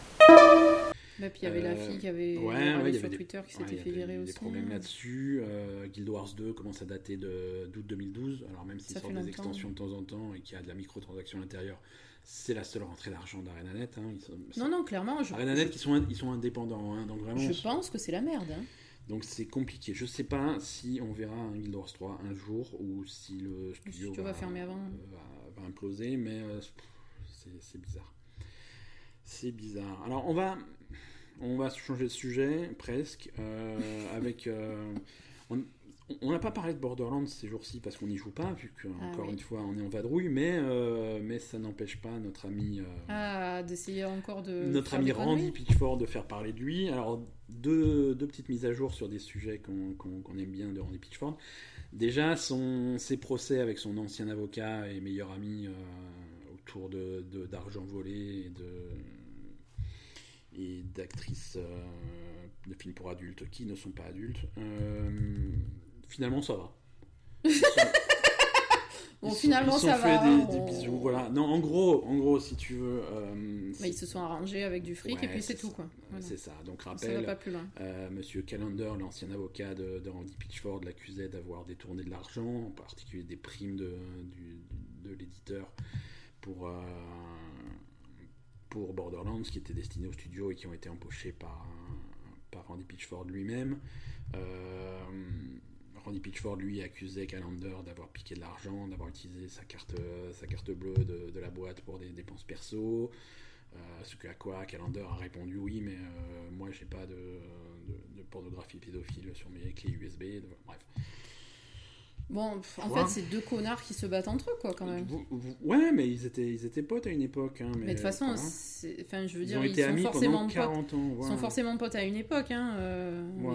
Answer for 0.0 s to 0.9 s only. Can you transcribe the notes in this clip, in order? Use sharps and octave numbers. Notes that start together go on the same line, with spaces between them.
D#5
E4
D5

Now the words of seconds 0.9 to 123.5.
Bah, puis il y avait la Euh, fille qui avait ouais, ouais, il y sur avait des- Twitter qui Ouais, s'était il y fait avait virer aussi. des problèmes hein. là-dessus. Euh, Guild Wars 2 commence à dater de- d'août 2012. Alors même sortent fait des extensions de temps en temps et qu'il y a de la microtransaction à l'intérieur, c'est la seule rentrée d'argent d'ArenaNet. Hein. Non, non, clairement, je, ArenaNet, ils sont, ils sont indépendants. hein, donc vraiment, je pense que c'est la merde. hein. donc c'est compliqué. Je sais pas si on verra un Guild Wars 3 un jour ou si le studio, studio va fermer avant. euh, va, va imploser, mais euh, c'est c'est bizarre. C'est bizarre. Alors on va, on va changer de sujet presque euh, avec. euh, on on n'a pas parlé de Borderlands ces jours-ci parce qu'on n'y joue pas, vu que Ah oui. une fois on est en vadrouille, mais euh, mais ça n'empêche pas notre ami. euh, Ah, d'essayer encore de. notre ami Randy. Pitchford de faire parler de lui. Alors, deux, deux petites mises à jour sur des sujets qu'on aime bien de Randy Pitchford. Déjà, son, ses procès avec son ancien avocat et meilleur ami euh, autour de de- d'argent volé et de et d'actrices euh, de films pour adultes qui ne sont pas adultes. Euh, finalement, ça va. Bon, Ils finalement, ils ça sont fait va. des, des on- bisous, voilà. Non, en gros, en gros, si tu veux, euh, Bah, ils se sont arrangés avec du fric Ouais, et puis c'est tout, ça. quoi. Voilà. C'est ça. Donc Ça va rappel, pas plus loin. euh, Monsieur Callender, l'ancien avocat de, de Randy Pitchford, l'accusait d'avoir détourné de l'argent, en particulier des primes de, du- de l'éditeur pour, euh, pour Borderlands, qui étaient destinés au studio et qui ont été empochés par, par Randy Pitchford lui-même. Euh, Randy Pitchford, lui, accusait Callender d'avoir piqué de l'argent, d'avoir utilisé sa carte, sa carte bleue de, de la boîte pour des dépenses perso. Euh, ce à quoi Callender a répondu oui, mais euh, moi j'ai pas de, de, de pornographie pédophile sur mes clés USB. de- bref. Bon, en Ouais. fait, c'est deux connards qui se battent entre eux, quoi, quand même. Vous- vous- Ouais, mais ils étaient, ils étaient potes à une époque. Hein, mais de toute façon, enfin, je veux ils dire, ils été sont forcément potes. 40 ans. Ils sont forcément potes à une époque, hein. euh, Ouais.